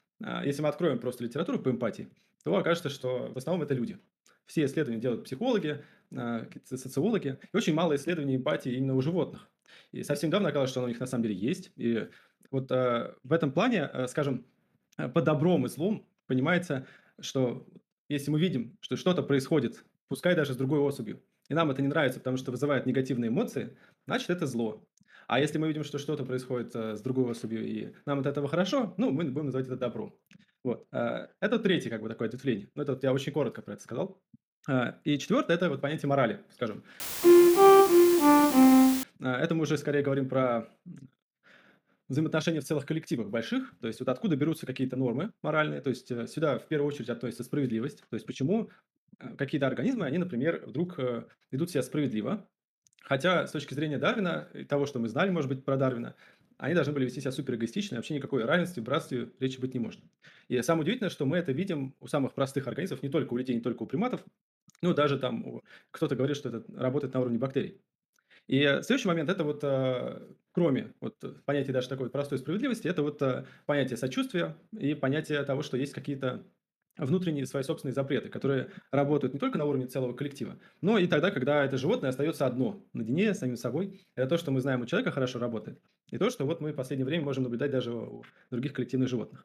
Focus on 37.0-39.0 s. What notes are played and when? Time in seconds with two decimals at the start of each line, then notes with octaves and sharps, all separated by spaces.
37.24 F4
37.57 G4
37.90 F4
38.21 D4
38.53 C4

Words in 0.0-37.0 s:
а, если мы откроем просто литературу по эмпатии, то окажется, что в основном это люди. Все исследования делают психологи, а, социологи, и очень мало исследований эмпатии именно у животных. И совсем недавно оказалось, что она у них на самом деле есть. И вот а, в этом плане, скажем, по добром и злом понимается, что если мы видим, что что-то происходит, пускай даже с другой особью, и нам это не нравится, потому что вызывает негативные эмоции, значит, это зло. А если мы видим, что что-то происходит э, с другой особью, и нам от этого хорошо, ну, мы будем называть это добром. Вот. Э, это третье, как бы, такое ответвление. Ну, это вот я очень коротко про это сказал. Э, и четвертое– это вот понятие морали, скажем.